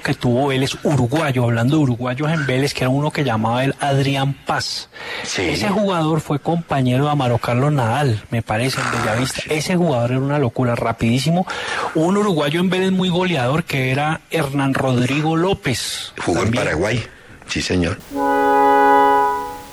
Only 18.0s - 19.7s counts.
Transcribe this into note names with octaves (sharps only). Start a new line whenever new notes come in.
C#4 G#4 B4